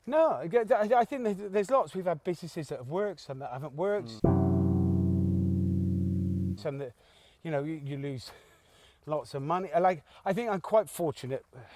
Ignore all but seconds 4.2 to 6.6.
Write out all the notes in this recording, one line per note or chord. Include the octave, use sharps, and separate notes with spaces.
F#2 C3 E3